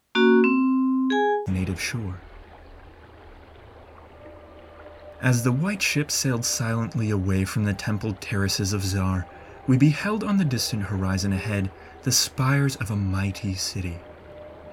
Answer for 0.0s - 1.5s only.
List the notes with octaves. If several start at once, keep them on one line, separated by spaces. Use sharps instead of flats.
A#3 C#4 F#4
C4
G#4 G#5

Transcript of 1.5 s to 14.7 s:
native shore. As the white ship sailed silently away from the templed terraces of Zar, we beheld on the distant horizon ahead the spires of a mighty city.